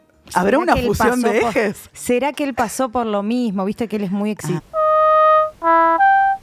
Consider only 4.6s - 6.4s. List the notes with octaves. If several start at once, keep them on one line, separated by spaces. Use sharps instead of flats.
D#5
E4
G5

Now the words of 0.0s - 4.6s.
¿Habrá ¿Será una fusión de por- ejes? ¿Será que él pasó por lo mismo? Viste que él es muy exitoso.